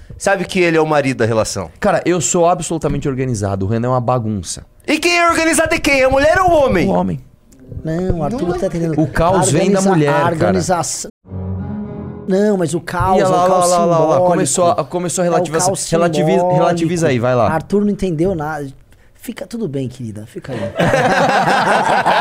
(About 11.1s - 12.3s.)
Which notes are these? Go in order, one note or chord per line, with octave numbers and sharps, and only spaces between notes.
G1 F#2 C#3 G3
C#2 C#3 G#3
F1 E2 B2 G#3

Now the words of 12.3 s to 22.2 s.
Não, mas o caos. Ia é lá, o caos lá, lá, lá, lá, começou a- começou a É relativiza- relativiza- simbólico. relativiza aí, vai lá. Arthur não entendeu nada. Fica tudo bem, querida. Fica aí.